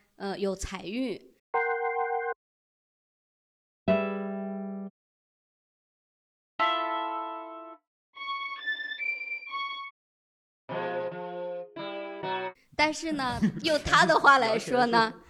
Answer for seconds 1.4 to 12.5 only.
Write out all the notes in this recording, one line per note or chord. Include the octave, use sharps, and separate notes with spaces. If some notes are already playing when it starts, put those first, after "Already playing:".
A#4 F#5 G5 C6
G3 G#4 B4 E5
E4 F4 A4 E5
C#6
A6
D7
C#6
B2 F3 G#3
F3
G3 E4
B2 F#3 F#4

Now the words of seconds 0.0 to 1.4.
呃，有财运，